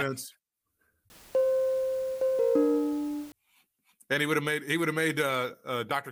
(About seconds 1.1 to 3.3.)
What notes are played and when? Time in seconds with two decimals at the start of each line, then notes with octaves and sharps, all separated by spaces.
1.35 C5
2.21 C5
2.39 A#4
2.55 D4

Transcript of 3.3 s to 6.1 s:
And he would have made he would have made uh, uh, Dr.